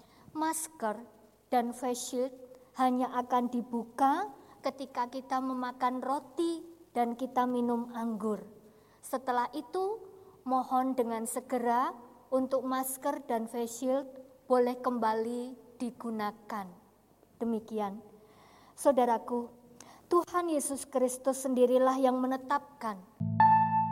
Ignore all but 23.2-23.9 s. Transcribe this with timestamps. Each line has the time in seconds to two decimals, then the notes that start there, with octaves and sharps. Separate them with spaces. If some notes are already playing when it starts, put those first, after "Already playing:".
Already playing: A2 E3 A3
23.40 A5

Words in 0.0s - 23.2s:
masker dan face shield hanya akan dibuka ketika kita memakan roti dan kita minum anggur. Setelah itu, mohon dengan segera untuk masker dan face shield boleh kembali digunakan. Demikian. Saudaraku, Tuhan Yesus Kristus sendirilah yang menetapkan